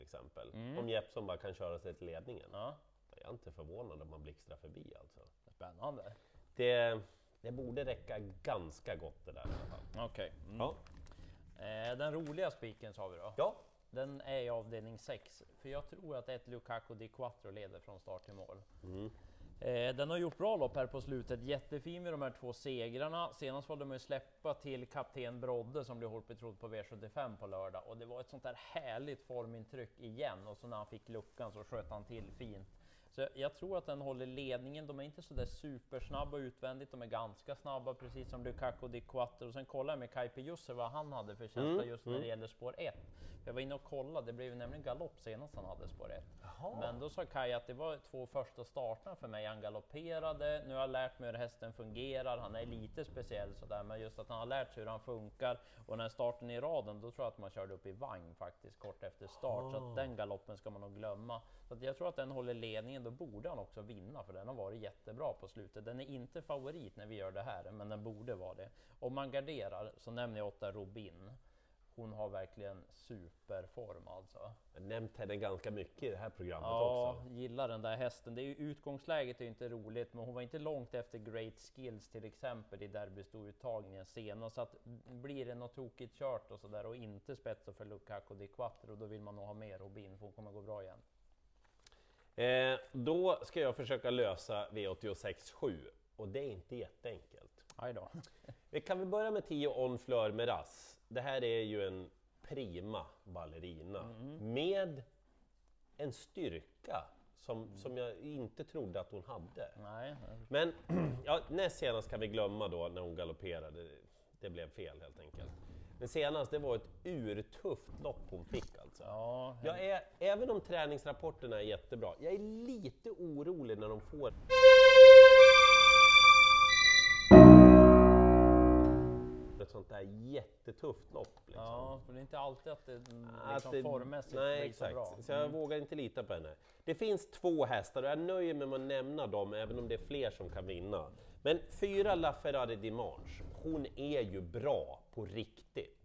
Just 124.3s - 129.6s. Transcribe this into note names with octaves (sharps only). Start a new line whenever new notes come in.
C5
D6
B6
B1 D#5